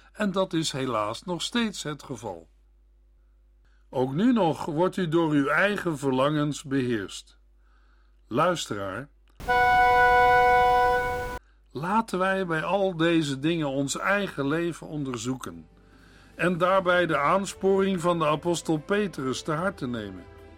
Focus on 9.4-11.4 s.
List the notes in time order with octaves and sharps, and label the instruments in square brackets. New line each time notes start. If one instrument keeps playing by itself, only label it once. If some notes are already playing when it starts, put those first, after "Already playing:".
[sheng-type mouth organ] B4 F#5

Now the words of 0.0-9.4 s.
en dat is helaas nog steeds het geval. Ook nu nog wordt u door uw eigen verlangens beheerst. Luisteraar,